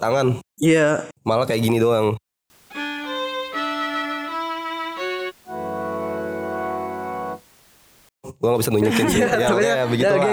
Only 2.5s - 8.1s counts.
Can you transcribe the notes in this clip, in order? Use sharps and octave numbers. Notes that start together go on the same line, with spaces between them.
D4 G#5
C5
D4 E5
E4
F#4 C#5
F#2 E3 A3 E4 F#4 F#5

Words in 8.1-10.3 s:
Gua nggak bisa nunjukin sih. ya, udah, begitu ya, lah.